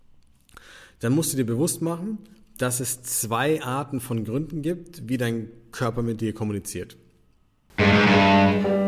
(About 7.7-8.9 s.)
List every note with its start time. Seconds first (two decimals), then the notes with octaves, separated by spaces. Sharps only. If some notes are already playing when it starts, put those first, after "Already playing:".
7.79 G2 G#3
7.93 G#2
8.07 G2
8.14 G#3
8.64 G3